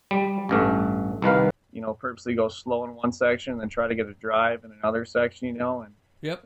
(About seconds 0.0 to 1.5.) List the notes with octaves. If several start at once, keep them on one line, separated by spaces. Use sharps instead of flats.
G3
A1 G2 A3
C2 D#3 B4 F5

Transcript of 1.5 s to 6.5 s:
you know purposely go slow in one section and then try to get a drive in another section. You know, and Yep.